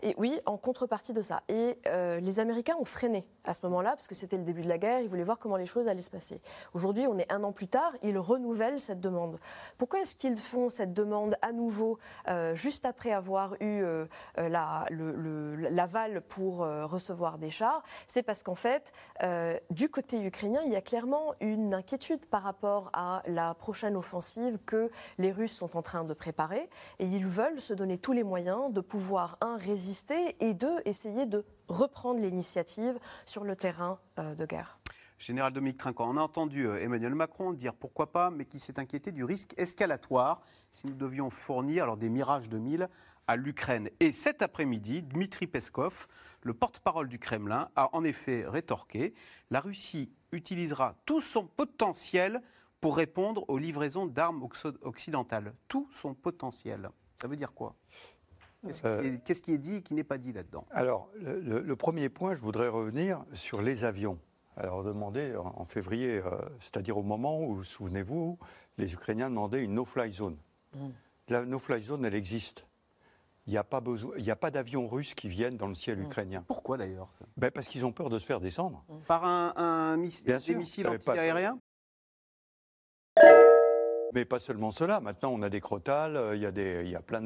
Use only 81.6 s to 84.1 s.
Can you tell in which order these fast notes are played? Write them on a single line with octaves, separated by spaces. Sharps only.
E5 D5 E4 F#5 A#4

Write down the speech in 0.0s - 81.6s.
Et oui, en contrepartie de ça. Et euh, les Américains ont freiné à ce moment-là parce que c'était le début de la guerre. Ils voulaient voir comment les choses allaient se passer. Aujourd'hui, on est un an plus tard. Ils renouvellent cette demande. Pourquoi est-ce qu'ils font cette demande à nouveau juste après avoir eu l'aval pour recevoir des c'est parce qu'en fait, euh, du côté ukrainien, il y a clairement une inquiétude par rapport à la prochaine offensive que les Russes sont en train de préparer. Et ils veulent se donner tous les moyens de pouvoir, un, résister et deux, essayer de reprendre l'initiative sur le terrain euh, de guerre. Général Dominique Trinquant, on a entendu euh, Emmanuel Macron dire pourquoi pas, mais qui s'est inquiété du risque escalatoire si nous devions fournir alors des Mirage 2000 à l'Ukraine. Et cet après-midi, Dmitri Peskov, le porte-parole du Kremlin, a en effet rétorqué la Russie utilisera tout son potentiel pour répondre aux livraisons d'armes occidentales. Tout son potentiel. Ça veut dire quoi? Euh, Qu'est-ce qui, est dit et qui n'est pas dit là-dedans? Alors, le, premier point, je voudrais revenir sur les avions. Alors, demander en, février, euh, c'est-à-dire au moment où, souvenez-vous, les Ukrainiens demandaient une no-fly zone. Mm. La no-fly zone, elle existe il n'y a pas, a pas d'avions russes qui viennent dans le ciel mm. ukrainien. Pourquoi d'ailleurs ben Parce qu'ils ont peur de se faire descendre. Mm. Par un, des missiles antiaériens?